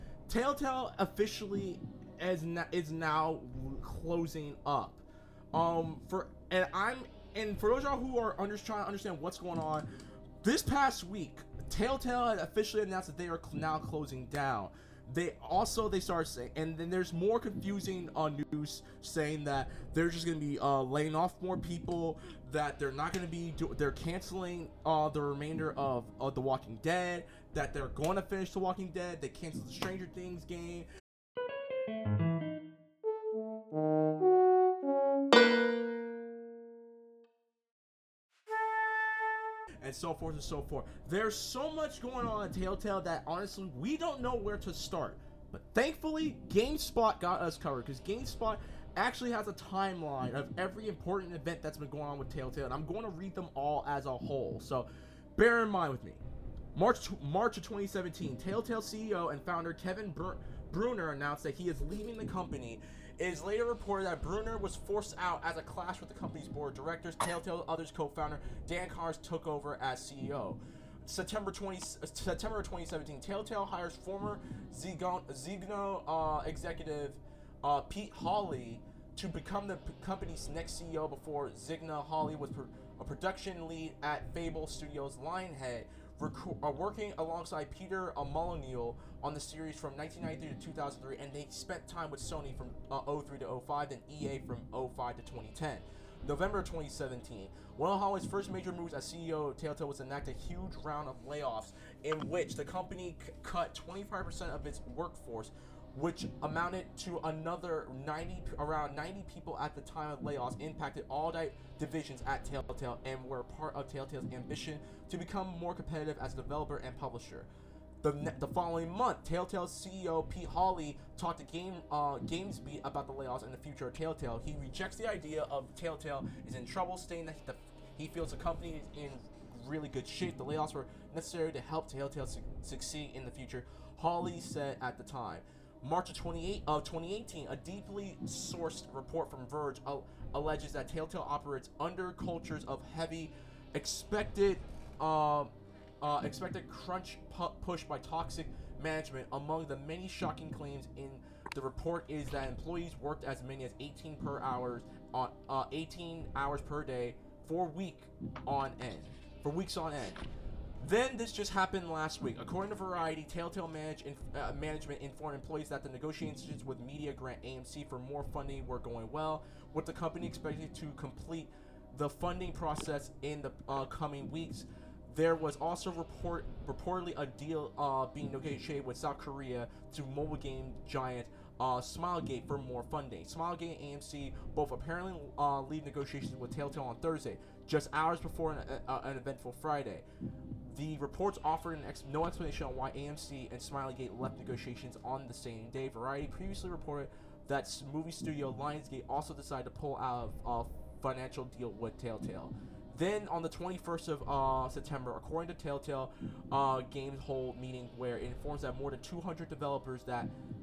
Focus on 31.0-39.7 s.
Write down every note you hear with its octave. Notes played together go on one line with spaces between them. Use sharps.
B4
C#5
C5
A3
G#2
E3
D#4
A4
A3
D#3
F#4
C#4
A#3 B4
A4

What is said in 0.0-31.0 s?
Telltale officially is na- is now closing up. Um, for and I'm and for those y'all who are under, trying to understand what's going on, this past week, Telltale had officially announced that they are cl- now closing down. They also they started saying, and then there's more confusing uh, news saying that they're just gonna be uh, laying off more people, that they're not gonna be do- they're canceling uh, the remainder of, of The Walking Dead, that they're going to finish The Walking Dead, they canceled the Stranger Things game,